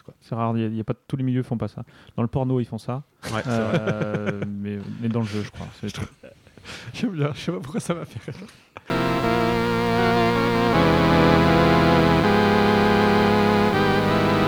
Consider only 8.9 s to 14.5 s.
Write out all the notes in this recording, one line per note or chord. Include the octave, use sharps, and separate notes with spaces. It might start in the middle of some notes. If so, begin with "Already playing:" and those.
Already playing: C3 F3 A#3 E4
A#2 F3 A#3
F#4
F4
C#4
C4
E2 C3 E3 G#3 B3 C#4
D4
C#4
D4
F4
G#2 F3 G#3 B3 G4
G#2 D#3 G3 B3 G4
E4